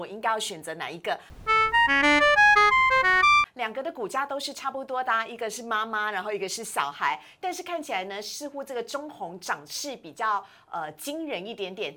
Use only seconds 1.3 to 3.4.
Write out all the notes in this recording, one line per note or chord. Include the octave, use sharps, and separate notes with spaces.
A4
A#5
C#4
D4
D5
G#5
G#4
C6
C5
F#4
D6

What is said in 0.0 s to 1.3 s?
我应该要选择哪一个？